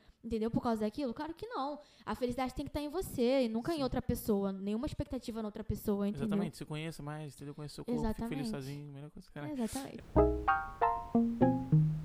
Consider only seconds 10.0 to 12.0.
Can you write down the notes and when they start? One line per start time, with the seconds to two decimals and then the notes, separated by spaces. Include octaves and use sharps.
10.16 B1 D#4 E4 G#4 E5
10.48 G5 A#5 C#6 D#6 F6 G6
10.81 A#4 F5 A5 A#5 C6 E6
11.15 A#3
11.41 B2 F3 C4 G#5
11.72 D#3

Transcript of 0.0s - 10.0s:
Entendeu? Por causa daquilo? Claro que não. A felicidade tem que estar em você e nunca em outra pessoa. Nenhuma expectativa na outra pessoa, entendeu? Exatamente, se conheça mais, entendeu? Conheça seu corpo, fique feliz Exatamente. sozinho, melhor coisa, cara. Exatamente.